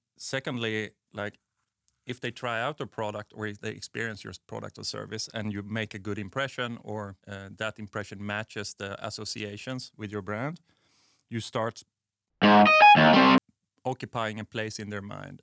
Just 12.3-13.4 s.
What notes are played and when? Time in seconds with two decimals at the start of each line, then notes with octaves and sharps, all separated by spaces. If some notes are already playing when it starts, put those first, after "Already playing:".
12.43 G#2
12.67 D#5
12.82 G#5
12.96 D#2
13.13 G3 C4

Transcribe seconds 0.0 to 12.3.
secondly, like if they try out a product or if they experience your product or service and you make a good impression or uh, that impression matches the associations with your brand, you start